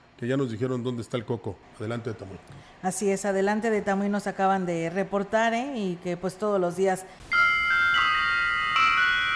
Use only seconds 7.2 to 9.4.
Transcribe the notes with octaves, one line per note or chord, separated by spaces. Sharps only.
E6 F6 C7
G6
C#6 D#6 E6 B6 F#7
A#6
C#6 E6 D7 E7 F#7
F#6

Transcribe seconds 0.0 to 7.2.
que ya nos dijeron dónde está el coco. Adelante de Tamuy. Así es, adelante de Tamuy nos acaban de reportar ¿eh? y que pues todos los días